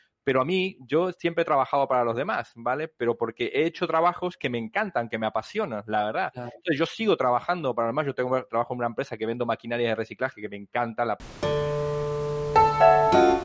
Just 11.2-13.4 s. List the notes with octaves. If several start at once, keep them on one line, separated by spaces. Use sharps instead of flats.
D3 D5
A4
C#5 E5 F#5
C#4 F4 F#4 D#5